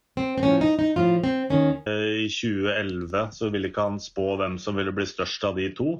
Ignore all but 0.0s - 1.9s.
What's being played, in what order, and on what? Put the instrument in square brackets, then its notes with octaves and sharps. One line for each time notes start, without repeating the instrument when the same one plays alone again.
[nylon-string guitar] C4
C4
A2 F3 C#4
D#4
D#4
A2 F3 F4
C4
D#2 D#3 C#4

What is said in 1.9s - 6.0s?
i 2011 så ville ikke han spå hvem som ville bli størst av de to,